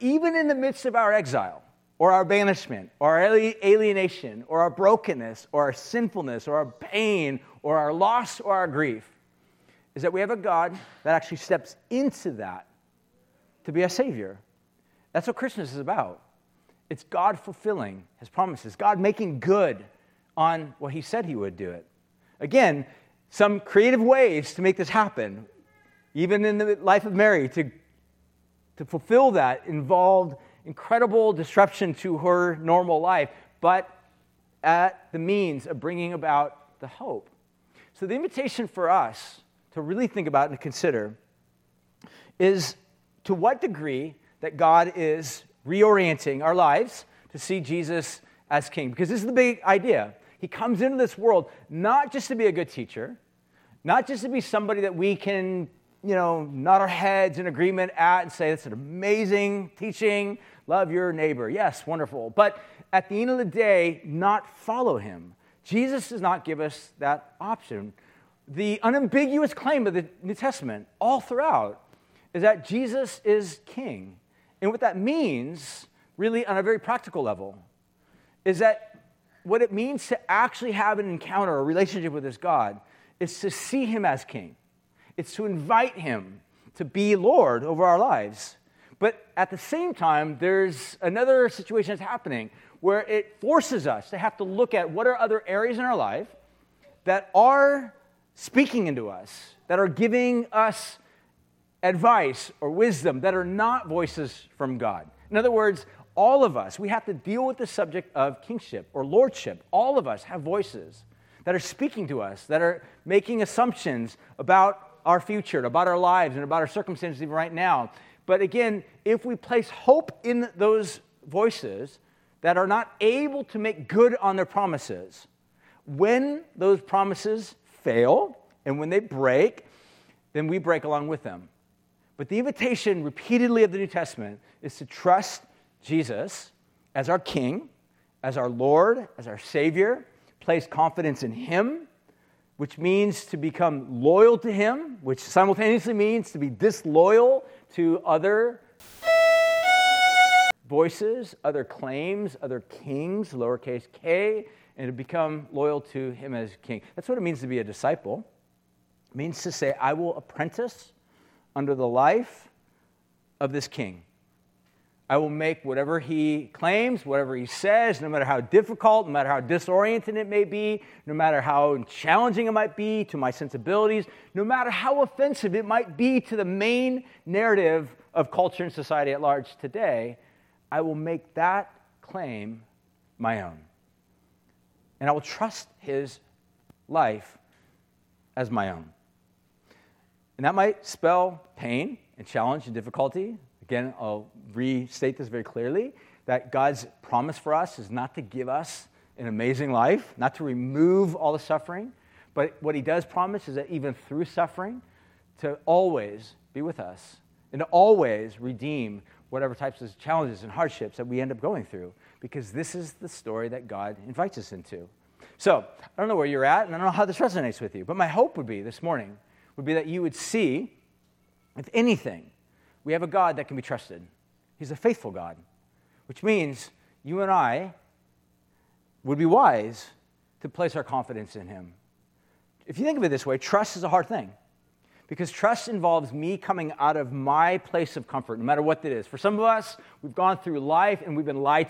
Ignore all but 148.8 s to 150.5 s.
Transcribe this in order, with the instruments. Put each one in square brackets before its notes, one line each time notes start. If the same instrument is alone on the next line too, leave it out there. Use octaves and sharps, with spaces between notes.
[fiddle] E5
F#5